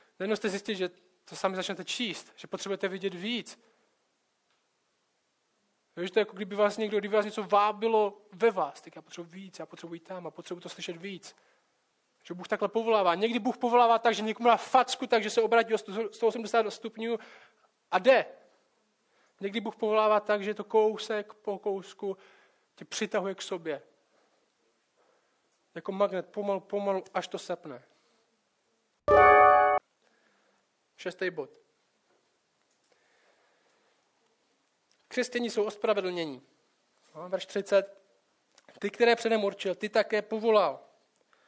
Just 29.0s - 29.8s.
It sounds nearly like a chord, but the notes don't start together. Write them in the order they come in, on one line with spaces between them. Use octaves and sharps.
D5 G#4 C#5 F#5